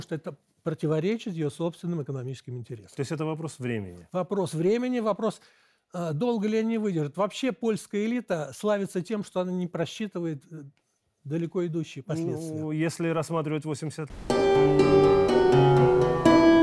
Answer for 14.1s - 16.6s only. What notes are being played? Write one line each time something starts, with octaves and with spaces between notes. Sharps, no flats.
F#2 G4
D3
F#2 G4
F#2
E2 F#4
C#3
E2
E3
G2 E4